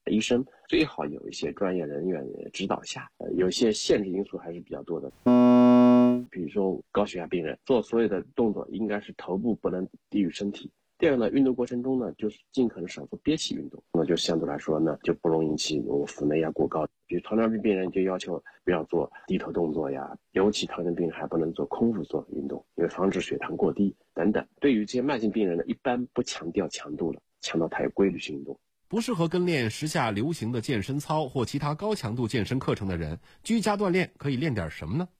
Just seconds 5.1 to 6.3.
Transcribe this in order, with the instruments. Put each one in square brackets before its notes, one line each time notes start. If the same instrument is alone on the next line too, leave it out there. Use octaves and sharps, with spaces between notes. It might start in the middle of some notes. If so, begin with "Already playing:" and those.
[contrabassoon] B2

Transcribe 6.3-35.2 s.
比如说高血压病人做所有的动作应该是头部不能低于身体。第二个呢，运动过程中呢，就是尽可能少做憋气运动，那就相对来说呢，就不容易引起我腹内压过高。比如糖尿病病人就要求不要做低头动作呀，尤其糖尿病还不能做空腹做运动，因为防止血糖过低等等。对于这些慢性病人呢，一般不强调强度了，强调他有规律性运动。不适合跟练时下流行的健身操或其他高强度健身课程的人，居家锻炼可以练点什么呢？